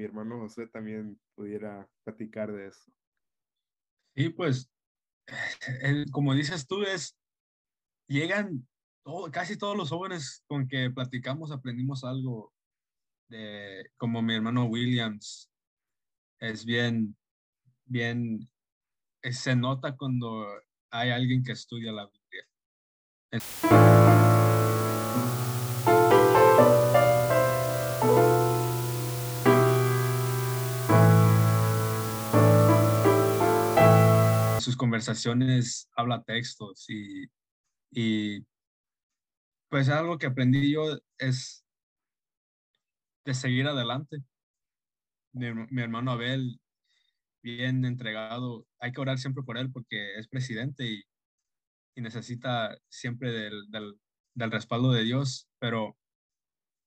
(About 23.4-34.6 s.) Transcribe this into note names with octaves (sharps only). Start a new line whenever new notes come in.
E4
A2 E3 D4 F4
D4 F4
B2
F4 A4
G4 B4
A4 C5
B2 B4 D5
D5 F5
C5 E5
B2 A4
B4
F4 A4
B2 E4 G4
A2 E3 E4
A2 E3 D4
E4
E4 G4
F4 A4
A2 E3 E5 G5